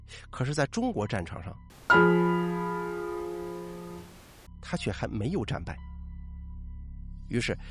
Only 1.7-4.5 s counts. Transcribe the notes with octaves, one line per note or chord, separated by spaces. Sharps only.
F3 G#4 B5 F6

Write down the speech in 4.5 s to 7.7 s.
他却还没有战败。于是，